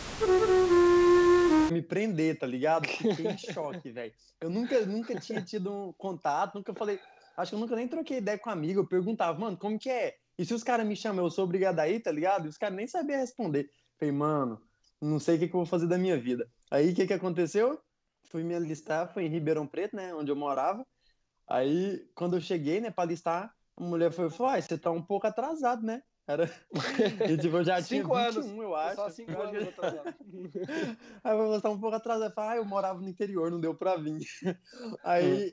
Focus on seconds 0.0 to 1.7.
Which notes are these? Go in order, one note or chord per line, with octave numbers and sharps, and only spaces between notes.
A4
F#4
A4
F#4
F4
D#4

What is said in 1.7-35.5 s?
me prender, tá ligado? Fiquei em choque, velho. Eu nunca, nunca tinha tido um contato, nunca falei. Acho que eu nunca nem troquei ideia com um amigo. Eu perguntava, mano, como que é? E se os caras me chamam, eu sou obrigado a ir, tá ligado? E os caras nem sabiam responder. Falei, mano, não sei o que, que eu vou fazer da minha vida. Aí o que, que aconteceu? Fui me alistar, foi em Ribeirão Preto, né? Onde eu morava. Aí, quando eu cheguei, né, pra alistar, a mulher foi, falou, ah, você tá um pouco atrasado, né? Era... E, tipo, eu já tinha Cinco 21, anos. eu acho. Só cinco Eu anos atrasado. Aí eu falei, um pouco atrasado. Eu falei, ah, eu morava no interior, não deu pra vir. Aí